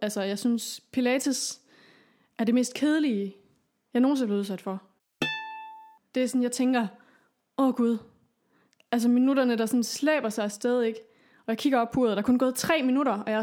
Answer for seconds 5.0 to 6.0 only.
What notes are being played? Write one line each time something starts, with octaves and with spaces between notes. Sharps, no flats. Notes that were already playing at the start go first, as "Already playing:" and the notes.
A5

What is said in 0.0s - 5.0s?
Altså, jeg synes, Pilates er det mest kedelige, jeg nogensinde er blevet udsat for.